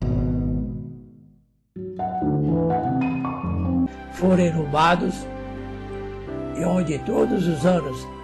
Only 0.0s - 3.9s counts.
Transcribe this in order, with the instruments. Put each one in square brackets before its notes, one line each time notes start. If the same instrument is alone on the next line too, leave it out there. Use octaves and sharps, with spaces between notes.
[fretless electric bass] G#1 B2
[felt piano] F#3
F#5
D2
E3
F#5
C3
D#7
C#6
F1
C4